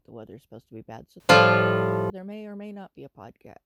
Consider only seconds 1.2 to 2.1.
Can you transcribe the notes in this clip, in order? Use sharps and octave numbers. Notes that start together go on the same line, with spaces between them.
A2 F3 G3 F4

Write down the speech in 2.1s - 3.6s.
there may or may not be a podcast